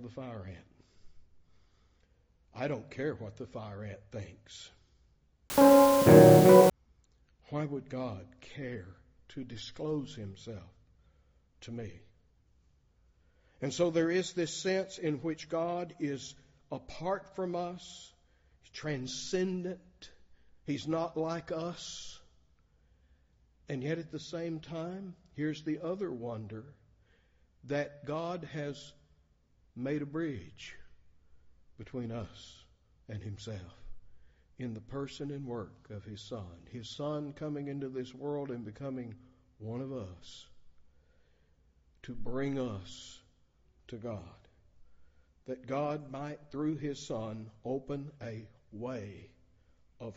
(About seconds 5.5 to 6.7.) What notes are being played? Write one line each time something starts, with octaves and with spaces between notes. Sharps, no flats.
C#4 C5
A#2 D#3 F#3
F#3 B4